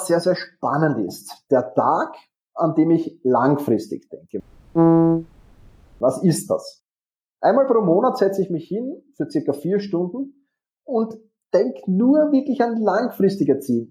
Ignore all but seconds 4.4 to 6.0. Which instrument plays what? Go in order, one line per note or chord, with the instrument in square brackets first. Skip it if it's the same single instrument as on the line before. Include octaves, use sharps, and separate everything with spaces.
[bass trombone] E3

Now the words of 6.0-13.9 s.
Was ist das? Einmal pro Monat setze ich mich hin für circa vier Stunden und denke nur wirklich an langfristige